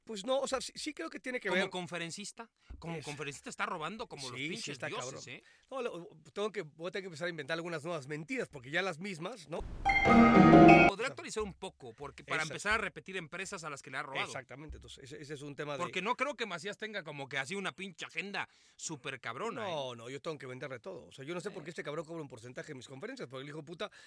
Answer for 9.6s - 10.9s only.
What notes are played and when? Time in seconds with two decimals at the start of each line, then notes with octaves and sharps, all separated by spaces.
9.85 G5 C7
10.05 C2 A#3 D#6
10.34 D#3 E3 F#3 A#3
10.52 E3 G#3 C#4 E4 F4
10.68 F5 G5 C#7 D#7 E7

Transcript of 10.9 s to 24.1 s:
O sea, actualizar un poco, porque para Exacto. empezar a repetir empresas a las que le ha robado. Exactamente, entonces ese, ese es un tema de. Porque no creo que Macías tenga como que así una pinche agenda súper cabrona. ¿eh? No, no, yo tengo que venderle todo. O sea, yo no sé por qué este cabrón cobra un porcentaje en mis conferencias, porque el hijo puta